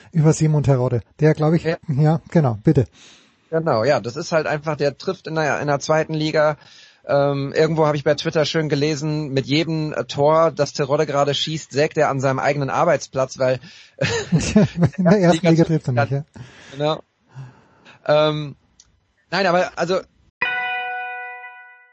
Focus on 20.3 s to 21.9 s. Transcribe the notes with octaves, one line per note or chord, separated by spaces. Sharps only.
B4 F#5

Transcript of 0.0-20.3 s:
über Simon Terodde. Der, glaube ich, ja. ja, genau, bitte. Genau, ja, das ist halt einfach, der trifft in der, in der zweiten Liga. Ähm, irgendwo habe ich bei Twitter schön gelesen, mit jedem äh, Tor, das Terodde gerade schießt, sägt er an seinem eigenen Arbeitsplatz, weil in der ersten Liga trifft er nicht, ja. Genau. Ähm, nein, aber also